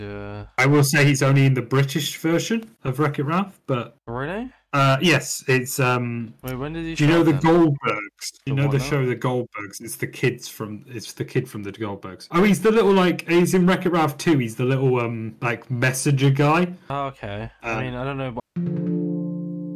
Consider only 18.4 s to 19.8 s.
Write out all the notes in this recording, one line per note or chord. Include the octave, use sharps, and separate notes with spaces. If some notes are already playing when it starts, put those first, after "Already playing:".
F3
D3
D3
F3